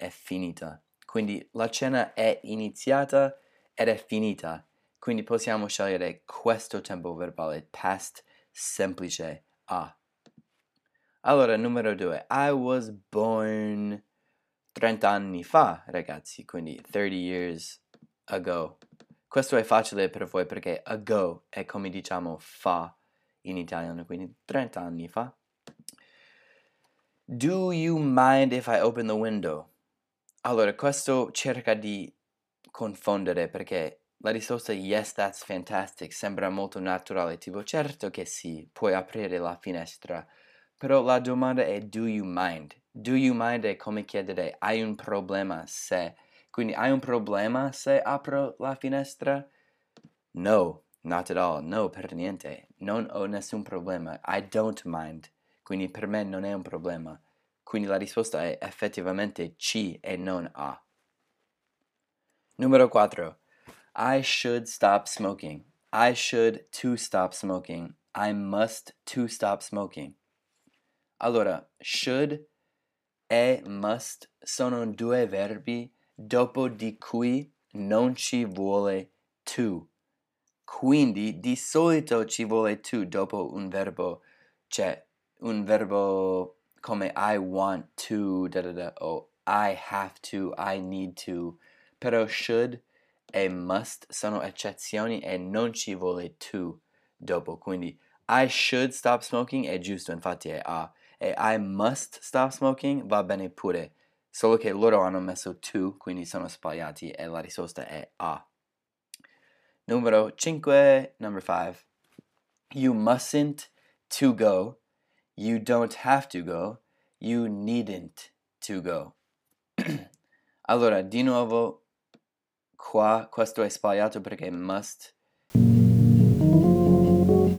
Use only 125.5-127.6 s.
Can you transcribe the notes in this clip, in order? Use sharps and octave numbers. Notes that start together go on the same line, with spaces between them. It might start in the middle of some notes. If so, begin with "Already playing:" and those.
F#1 A#2
F#1
D3
F#1
F#1 D#3
E3
F#1 F3
F#1
F#1
F#3 G#3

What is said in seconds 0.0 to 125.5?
è finita. Quindi la cena è iniziata ed è finita. Quindi possiamo scegliere questo tempo verbale past semplice a. Allora, numero due. I was born 30 anni fa, ragazzi, quindi 30 years ago. Questo è facile per voi perché ago è come diciamo fa in italiano, quindi 30 anni fa. Do you mind if I open the window? Allora, questo cerca di confondere perché la risposta yes, that's fantastic sembra molto naturale, tipo certo che sì, puoi aprire la finestra, però la domanda è do you mind? Do you mind è come chiedere hai un problema se, quindi hai un problema se apro la finestra? No, not at all, no per niente, non ho nessun problema, I don't mind, quindi per me non è un problema, quindi la risposta è effettivamente C e non A. Numero 4. I should stop smoking. I should to stop smoking. I must to stop smoking. Allora, should e must sono due verbi dopo di cui non ci vuole to. Quindi di solito ci vuole to dopo un verbo, cioè un verbo come I want to, da da da, o I have to, I need to, però should e must sono eccezioni e non ci vuole to dopo. Quindi I should stop smoking è giusto, infatti è A. E I must stop smoking va bene pure. Solo che loro hanno messo to, quindi sono sbagliati e la risposta è A. Numero 5, number 5. You mustn't to go. You don't have to go. You needn't to go. allora, di nuovo Qua questo è sbagliato perché must,